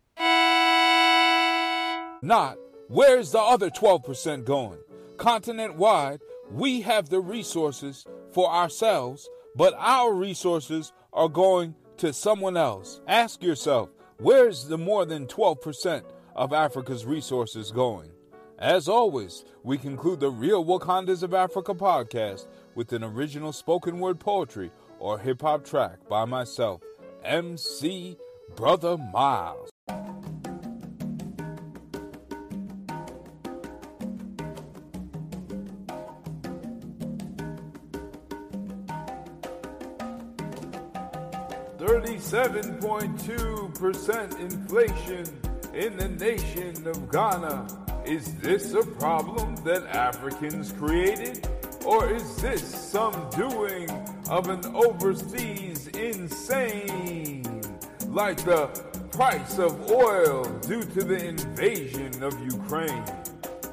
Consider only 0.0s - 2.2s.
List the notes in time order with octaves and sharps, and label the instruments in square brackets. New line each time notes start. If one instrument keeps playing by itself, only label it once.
[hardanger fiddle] E4 F#5